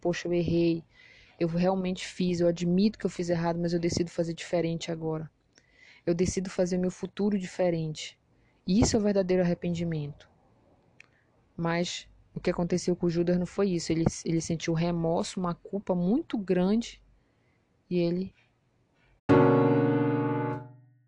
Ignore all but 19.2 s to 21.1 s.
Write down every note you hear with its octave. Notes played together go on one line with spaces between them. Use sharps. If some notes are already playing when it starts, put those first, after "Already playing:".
B2 D3 A#3 C#4 D4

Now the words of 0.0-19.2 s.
poxa, eu errei, eu realmente fiz, eu admito que eu fiz errado, mas eu decido fazer diferente agora. Eu decido fazer meu futuro diferente. E isso é o verdadeiro arrependimento. Mas o que aconteceu com Judas não foi isso. Ele, ele sentiu remorso, uma culpa muito grande e ele